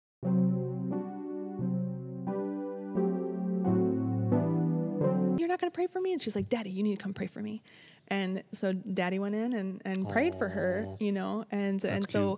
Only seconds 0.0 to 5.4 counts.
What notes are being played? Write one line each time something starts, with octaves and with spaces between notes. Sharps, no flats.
C3 F#3 C4
G3 D4 F#4
C3 F#3 C4
G3 D4 G4 B4
F#3 A3 C4 G4
A2 F#3 C4 F#4
E3 G3 B3 D4
D3 F#3 C4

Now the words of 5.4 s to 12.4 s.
You're not going to pray for me?" And she's like, "Daddy, you need to come pray for me." And so Daddy went in and, and prayed for her, you know, and and so